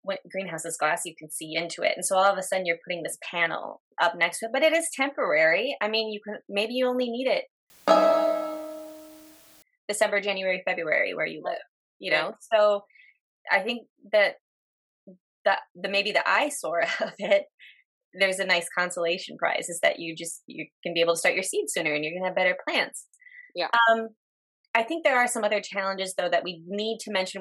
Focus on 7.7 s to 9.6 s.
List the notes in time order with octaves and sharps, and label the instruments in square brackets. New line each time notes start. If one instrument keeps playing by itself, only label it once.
[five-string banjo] D#4 E5 G#5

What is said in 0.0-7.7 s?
greenhouse is glass, you can see into it, and so all of a sudden you're putting this panel up next to it. But it is temporary. I mean, you can maybe you only need it